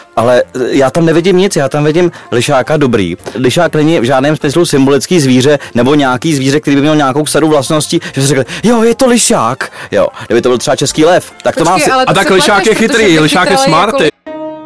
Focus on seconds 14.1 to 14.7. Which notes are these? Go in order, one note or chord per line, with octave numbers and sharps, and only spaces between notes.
D#4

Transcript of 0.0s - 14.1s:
Ale eh, já tam nevidím nic, já tam vidím lišáka dobrý. Lišák není v žádném smyslu symbolický zvíře nebo nějaký zvíře, který by měl nějakou sadu vlastností, že se řekl, jo, je to lišák. Jo, kdyby to byl třeba český lev, tak to Počkej, má. ale A tak lišák je chytrý, lišák je chytralý jako smarty.